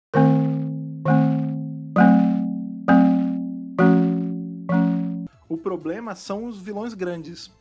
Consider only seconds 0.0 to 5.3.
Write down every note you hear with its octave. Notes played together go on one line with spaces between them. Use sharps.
D#3 A3 C4 A#4
D#3 A3 C4
F#3 A3 C4
F#3 A3 C4
F3 A3 C#4 F#4
F3 A3 C#4